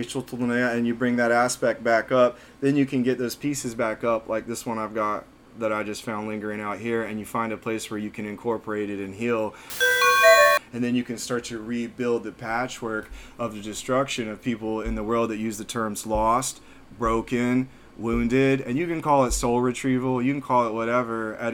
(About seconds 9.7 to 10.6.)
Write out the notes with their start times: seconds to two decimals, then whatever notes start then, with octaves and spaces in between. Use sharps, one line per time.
9.81 B4 G6
10.02 C#6
10.23 E5 A#6
10.37 D5